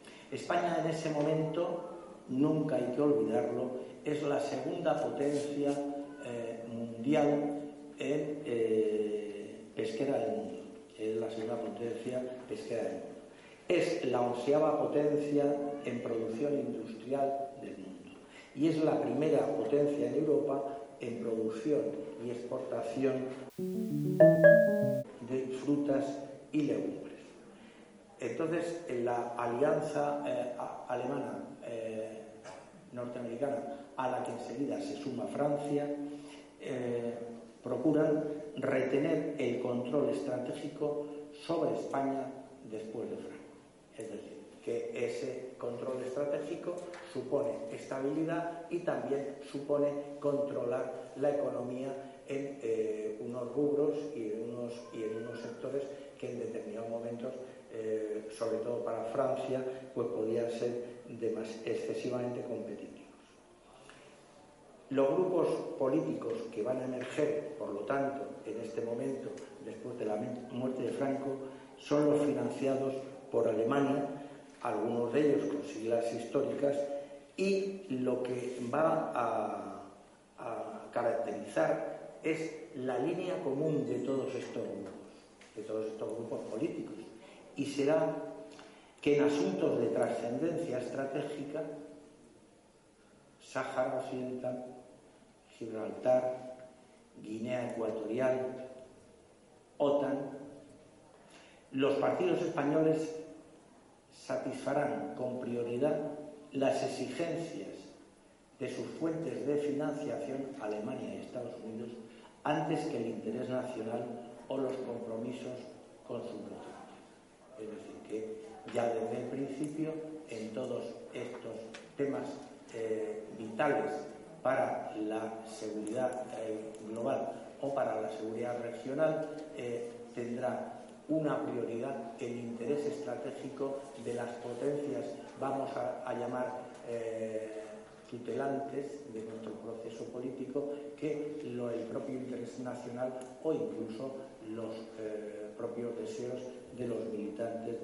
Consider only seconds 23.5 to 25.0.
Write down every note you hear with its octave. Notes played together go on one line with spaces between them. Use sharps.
F#3
A3
D3
F#3
E3 D#5
E3
D5
A3
G#3
C3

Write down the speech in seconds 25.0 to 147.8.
de frutas y legumbres. Entonces, en la alianza eh, alemana eh, norteamericana, a la que enseguida se suma Francia, eh, procuran retener el control estratégico sobre España después de Franco. Es decir, que ese control estratégico supone estabilidad y también supone controlar la economía en eh, unos rubros y en unos, y en unos sectores que en determinados momentos, eh, sobre todo para Francia, pues podían ser excesivamente competitivos. Los grupos políticos que van a emerger, por lo tanto, en este momento, después de la muerte de Franco, son los financiados por Alemania, algunos de ellos con siglas históricas, y lo que va a, a caracterizar es la línea común de todos estos grupos, de todos estos grupos políticos. Y será que en asuntos de trascendencia estratégica, Sáhara Occidental, Gibraltar, Guinea Ecuatorial, OTAN, los partidos españoles satisfarán con prioridad las exigencias de sus fuentes de financiación, Alemania y Estados Unidos, antes que el interés nacional o los compromisos con su proyecto. Es decir, que ya desde el principio, en todos estos temas eh, vitales para la seguridad eh, global o para la seguridad regional, eh, tendrá una prioridad el interés estratégico de las potencias, vamos a, llamar tutelantes de nuestro proceso político que lo, el propio interés nacional o incluso los eh, propios deseos de los militantes